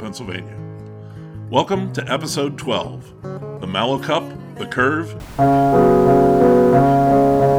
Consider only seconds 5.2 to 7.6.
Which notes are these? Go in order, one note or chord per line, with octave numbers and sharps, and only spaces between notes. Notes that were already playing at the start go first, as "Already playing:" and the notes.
C#3
F#3 B3 G#4
C#3
F#3 B3 G#4
C#3
G#3 C#4
C#3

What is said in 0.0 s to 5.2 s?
Pennsylvania. Welcome to episode 12 The Mallo Cup, The Curve,